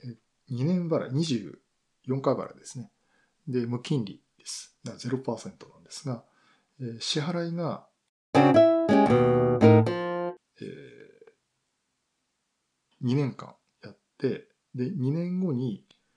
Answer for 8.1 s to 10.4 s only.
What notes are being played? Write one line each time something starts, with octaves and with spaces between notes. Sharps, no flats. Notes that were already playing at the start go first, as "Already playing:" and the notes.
C#3 C4 D4 F#4
E4 E5
G#3 C#4 G4
D#2 B2
A2 D#4 A#4
F3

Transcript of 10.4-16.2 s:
えー、2年間やって、で、2年後に、